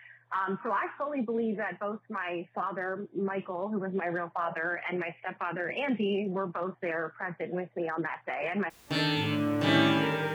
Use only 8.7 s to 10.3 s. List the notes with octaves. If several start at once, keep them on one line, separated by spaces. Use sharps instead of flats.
D#3 D4 A4
A2 D3
D#3 G3 C#4 E4
A#4